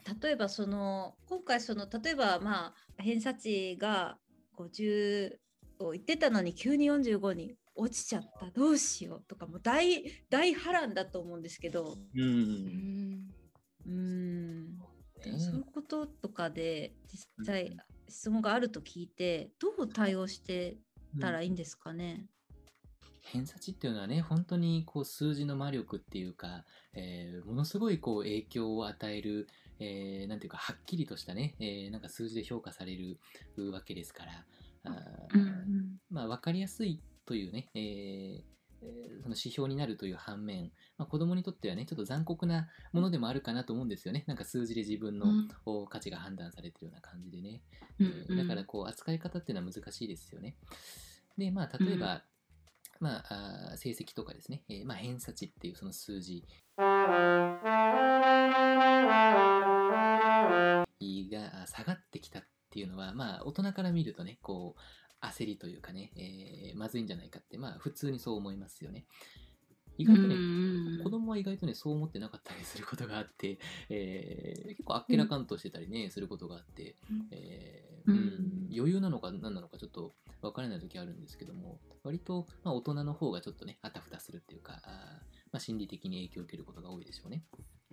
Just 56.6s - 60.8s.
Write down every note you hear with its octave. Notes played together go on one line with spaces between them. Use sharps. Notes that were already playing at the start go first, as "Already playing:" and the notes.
G3
F3
A3
C4
C4
C4
C4
A3
G3
G3
A3
A3
F3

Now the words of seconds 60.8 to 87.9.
が下がってきたっていうのは、まあ、大人から見るとね、こう、焦りというかね、えーまずいんじゃないかって、まあ、普通にそう思いますよね。意外とね、子供は意外とね、そう思ってなかったりすることがあって、えー結構あっけらかんとしてたりね、することがあって、えーうんうん余裕なのか何なのかちょっと分からない時あるんですけども、割と、まあ、大人の方がちょっとね、あたふたするっていうか、あーまあ、心理的に影響を受けることが多いでしょうね。